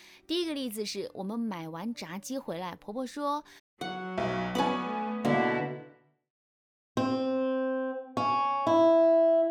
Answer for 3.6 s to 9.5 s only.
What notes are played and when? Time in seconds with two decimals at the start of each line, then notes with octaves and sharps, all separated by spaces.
3.81 F#3 F#5
4.18 B1
4.55 B3 C#4 D5 G#5 B5
4.86 A3
5.25 B2 D3 A#3 E4
6.97 C4
8.17 C#4
8.67 E4